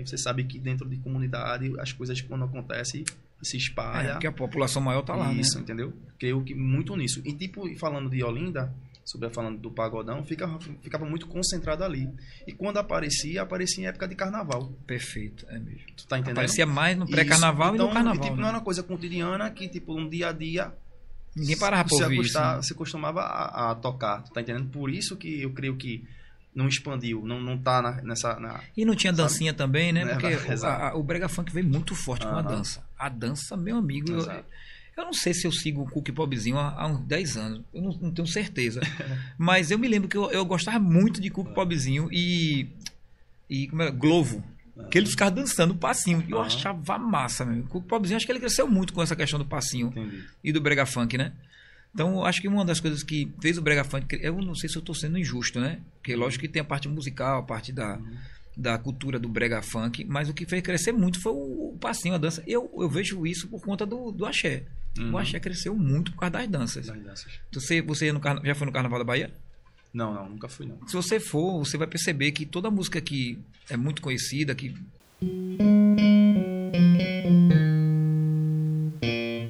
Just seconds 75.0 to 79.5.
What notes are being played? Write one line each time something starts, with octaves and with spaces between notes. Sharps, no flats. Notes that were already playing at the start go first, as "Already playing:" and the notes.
F#3
G#3
G#3
F#3
F3
F#3
F3
D#3
A#2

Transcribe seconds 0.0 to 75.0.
E você sabe que dentro de comunidade as coisas quando acontecem se É, espalham. porque a população maior tá lá, Isso, né? entendeu? Creio que muito nisso. E tipo, falando de Olinda, sobre falando do pagodão, fica, ficava muito concentrado ali. E quando aparecia, aparecia em época de carnaval. Perfeito, é mesmo. Tu tá entendendo? Aparecia mais no pré-carnaval Isso. e no Então, carnaval. Tipo, né? não era uma coisa cotidiana que, tipo, um dia a dia. Ninguém parava ouvir isso. né? se costumava a, a tocar, tu tá entendendo? Por isso que eu creio que não expandiu, não, não tá na- nessa. Na... E não tinha dancinha também, né? É, Porque exato. a- a- o Brega Funk veio muito forte com a dança. A dança, meu amigo, eu, eu não sei se eu sigo o Cook Popzinho há, há uns 10 anos. Eu não, não tenho certeza. Mas eu me lembro que eu, eu gostava muito de Cook Popzinho e. E como é? Glovo. Que eles ficavam dançando o passinho. E eu achava massa, meu. O Cook Popzinho, acho que ele cresceu muito com essa questão do passinho Entendi. e do brega funk, né? Então, acho que uma das coisas que fez o brega funk, eu não sei se eu estou sendo injusto, né? Porque lógico que tem a parte musical, a parte da, da cultura do brega funk, mas o que fez crescer muito foi o, o passinho, a dança. Eu, eu vejo isso por conta do, do axé. O Uhum. axé cresceu muito por causa das danças. Das danças. Você, você no já foi no Carnaval da Bahia? Não, não, nunca fui, não. Se você for, você vai perceber que toda música que é muito conhecida, que,